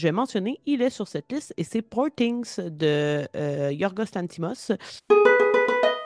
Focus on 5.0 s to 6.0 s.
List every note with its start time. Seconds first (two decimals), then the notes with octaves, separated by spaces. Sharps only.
5.10 G#4
5.25 B4
5.40 G#4
5.54 B4
5.68 B4
5.83 D#5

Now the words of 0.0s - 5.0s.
je vais mentionner, il est sur cette liste et c'est Portings de euh, Yorgos Lanthimos.